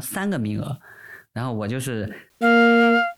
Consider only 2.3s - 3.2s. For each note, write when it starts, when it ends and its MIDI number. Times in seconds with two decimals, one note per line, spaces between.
2.42 2.96 58
2.42 3.07 77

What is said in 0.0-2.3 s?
三个名额，然后我就是